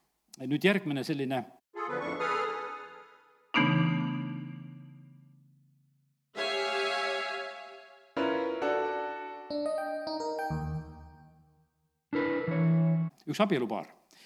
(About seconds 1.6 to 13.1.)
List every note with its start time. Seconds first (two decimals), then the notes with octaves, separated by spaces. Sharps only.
1.76 F4 G#4 A4
1.88 D3 F3 F#3 B3 B4
2.00 F2 A2 D4 C#6
2.19 G#4 A4 B4 D#6 F6
3.54 C#3 E3 A3 B3 D4 D#4
6.35 G4 C#5 E5 F5 G#5
8.17 C#4 E4 F4 A#4 B4
8.62 D4 F#4 A4 D5
9.50 D4
9.66 D#5
9.78 G5
10.07 D#4
10.20 A#4
10.39 G5
10.51 D#2
12.13 D4 E4 A#4 B4
12.47 E3 C#5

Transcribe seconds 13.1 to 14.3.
üks abielupaar.